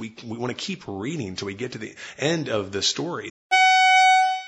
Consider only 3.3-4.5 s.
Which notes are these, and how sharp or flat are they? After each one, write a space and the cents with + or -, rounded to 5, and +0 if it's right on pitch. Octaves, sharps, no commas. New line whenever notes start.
F#5 +25